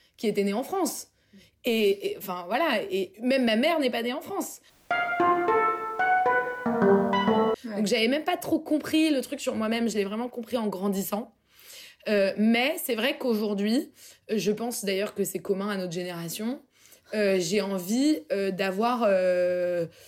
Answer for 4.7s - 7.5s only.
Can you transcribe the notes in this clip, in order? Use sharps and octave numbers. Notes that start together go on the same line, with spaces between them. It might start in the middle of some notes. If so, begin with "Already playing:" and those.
F5
F4
A4
F#5
B4
A#3
G3
B5
A3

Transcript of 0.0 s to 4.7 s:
qui étaient nés en France. Et, enfin, voilà. Et même ma mère n'est pas née en France.